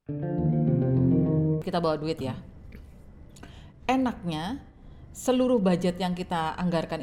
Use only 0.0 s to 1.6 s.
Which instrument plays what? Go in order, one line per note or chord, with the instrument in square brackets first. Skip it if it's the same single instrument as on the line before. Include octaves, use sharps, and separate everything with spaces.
[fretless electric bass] D3
F3
D#2
F3
C3
C3
F2
D#3
D#3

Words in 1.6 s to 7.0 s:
kita bawa duit ya. Enaknya seluruh budget yang kita anggarkan